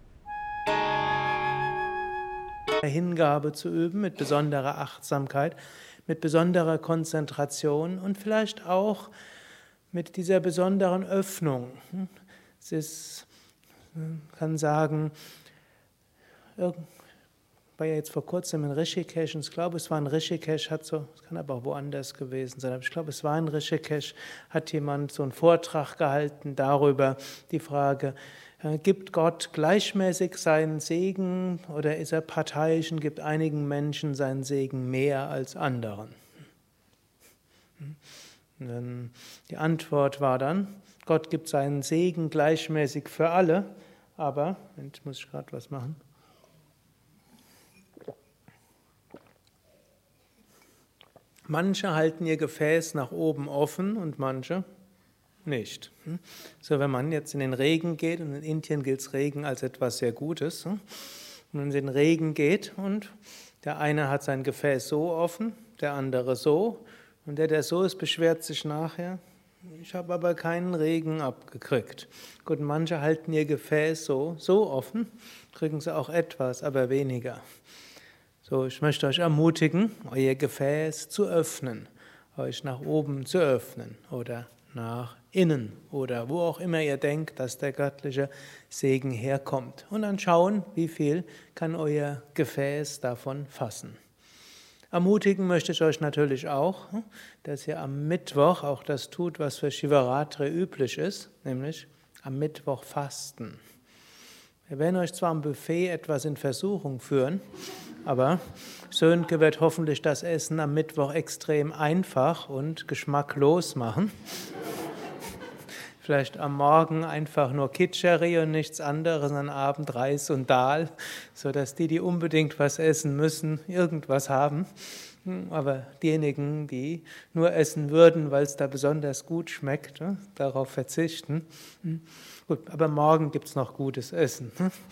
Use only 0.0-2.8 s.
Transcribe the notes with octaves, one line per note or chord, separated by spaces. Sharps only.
G#5
G#3 D#4 F#4 A5
D#4 F#4 A4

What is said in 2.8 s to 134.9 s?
Hingabe zu üben, mit besonderer Achtsamkeit, mit besonderer Konzentration und vielleicht auch mit dieser besonderen Öffnung. Es ist, man kann sagen, war ja jetzt vor kurzem in Rishikesh, und ich glaube, es war in Rishikesh, hat so, es kann aber auch woanders gewesen sein, aber ich glaube, es war in Rishikesh, hat jemand so einen Vortrag gehalten darüber, die Frage, äh, gibt Gott gleichmäßig seinen Segen oder ist er parteiisch und gibt einigen Menschen seinen Segen mehr als anderen? Die Antwort war dann, Gott gibt seinen Segen gleichmäßig für alle, aber, jetzt muss ich gerade was machen. Manche halten ihr Gefäß nach oben offen und manche nicht. So, wenn man jetzt in den Regen geht, und in Indien gilt es Regen als etwas sehr Gutes, und wenn es in den Regen geht und der eine hat sein Gefäß so offen, der andere so, und der, der so ist, beschwert sich nachher. Ich habe aber keinen Regen abgekriegt. Gut, manche halten ihr Gefäß so, so offen, kriegen sie auch etwas, aber weniger. So, ich möchte euch ermutigen, euer Gefäß zu öffnen, euch nach oben zu öffnen oder nach innen oder wo auch immer ihr denkt, dass der göttliche Segen herkommt. Und dann schauen, wie viel kann euer Gefäß davon fassen. Ermutigen möchte ich euch natürlich auch, dass ihr am Mittwoch auch das tut, was für Shivaratri üblich ist, nämlich am Mittwoch fasten. Wir werden euch zwar am Buffet etwas in Versuchung führen, aber Sönke wird hoffentlich das Essen am Mittwoch extrem einfach und geschmacklos machen. Vielleicht am Morgen einfach nur Kitscheri und nichts anderes, am Abend Reis und Dahl, sodass die, die unbedingt was essen müssen, irgendwas haben. Aber diejenigen, die nur essen würden, weil es da besonders gut schmeckt, ne, darauf verzichten. Gut, aber morgen gibt es noch gutes Essen.